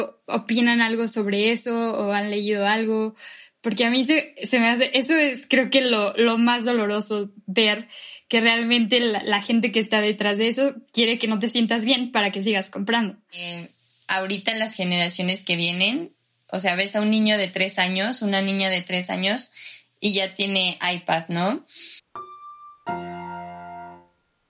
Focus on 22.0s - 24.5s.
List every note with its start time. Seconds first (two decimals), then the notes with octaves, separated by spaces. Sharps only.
22.15 D6
22.87 F2 F4 F5 A#5